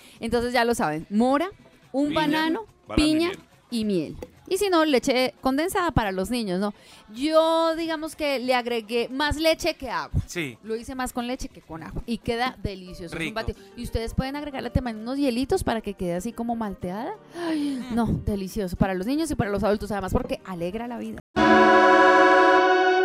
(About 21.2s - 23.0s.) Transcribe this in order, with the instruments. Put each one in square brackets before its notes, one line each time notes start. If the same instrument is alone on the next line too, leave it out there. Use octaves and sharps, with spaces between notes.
[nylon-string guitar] A3 D#4 F5 [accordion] E4 C#5 [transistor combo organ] F#4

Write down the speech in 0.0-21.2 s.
Entonces ya lo saben, mora, un Piña, banano, banano y piña miel. y miel. Y si no, leche condensada para los niños, ¿no? Yo digamos que le agregué más leche que agua. Sí. Lo hice más con leche que con agua y queda delicioso. es un Rico. batido. Y ustedes pueden agregarle también unos hielitos para que quede así como malteada. Ay, no, delicioso para los niños y para los adultos, además porque alegra la vida.